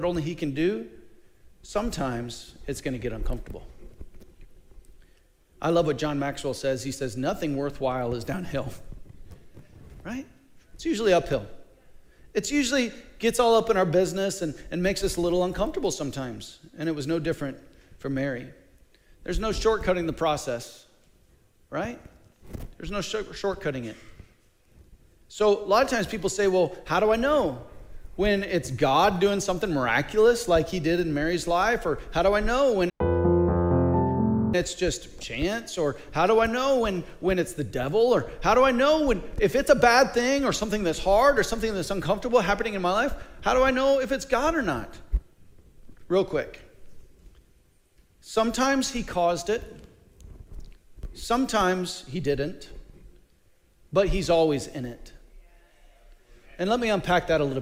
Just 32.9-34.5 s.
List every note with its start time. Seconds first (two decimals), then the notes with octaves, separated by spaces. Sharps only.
33.00 F2 B4
33.24 F3
33.48 F2
33.71 C3
33.94 G3 A5
34.18 A2